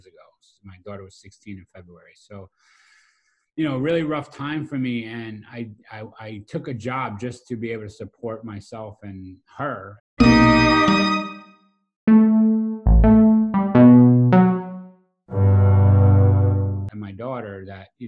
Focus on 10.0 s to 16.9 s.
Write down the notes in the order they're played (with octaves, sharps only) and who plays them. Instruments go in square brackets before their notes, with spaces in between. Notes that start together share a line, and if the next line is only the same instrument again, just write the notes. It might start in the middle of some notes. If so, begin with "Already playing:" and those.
[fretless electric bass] A#1 B2 [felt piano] A#3 [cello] D#4 G4 [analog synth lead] D#6
[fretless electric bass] G3
[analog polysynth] A3
A1
A3
G3
B2
F#3
[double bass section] G2 B2